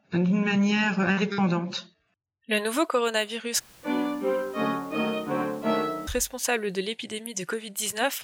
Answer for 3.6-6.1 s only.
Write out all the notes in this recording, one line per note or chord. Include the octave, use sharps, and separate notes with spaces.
F#3 B3 D4 D5
G3 C4
D3 F#3 A3 C#4 D#5
D#3 F#3 A3 D#5
D3 F#3 A3 C4
D#3 F#3 A3 D4 E5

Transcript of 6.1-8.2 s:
responsable de l'épidémie de Covid-19